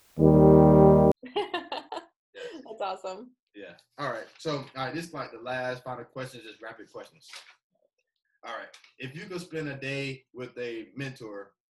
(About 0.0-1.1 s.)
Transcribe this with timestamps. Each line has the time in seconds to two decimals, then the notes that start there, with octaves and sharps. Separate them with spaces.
0.18 D#2 D#3 G3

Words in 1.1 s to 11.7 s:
That's awesome. Yeah. All right. So, all right, this is like the last final questions, just rapid questions. All right. If you could spend a day with a mentor